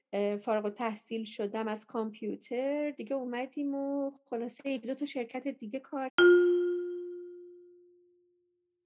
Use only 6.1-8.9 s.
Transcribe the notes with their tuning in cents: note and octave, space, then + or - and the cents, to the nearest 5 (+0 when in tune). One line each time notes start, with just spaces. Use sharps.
F4 +20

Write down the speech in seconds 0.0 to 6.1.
فارغ تحصیل شدم از کامپیوتر دیگه اومدیم و خلاصه یک دو تا شرکت دیگه کار